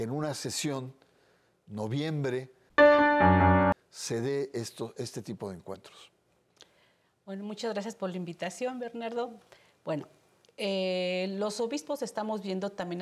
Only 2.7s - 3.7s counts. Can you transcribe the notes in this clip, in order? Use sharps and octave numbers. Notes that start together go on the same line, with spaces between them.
D4 D5
D4
F#2
F#2